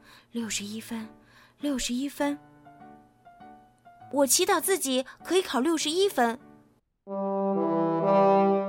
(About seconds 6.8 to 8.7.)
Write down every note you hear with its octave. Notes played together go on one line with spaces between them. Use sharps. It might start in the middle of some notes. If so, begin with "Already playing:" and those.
G3
E3
G3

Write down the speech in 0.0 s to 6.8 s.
六十一分，六十一分。我祈祷自己可以考六十一分，